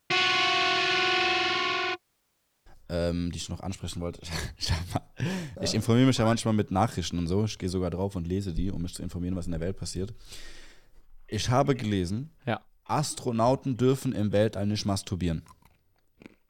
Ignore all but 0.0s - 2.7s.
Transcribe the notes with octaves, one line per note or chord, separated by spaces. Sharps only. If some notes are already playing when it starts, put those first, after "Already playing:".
F4 F#4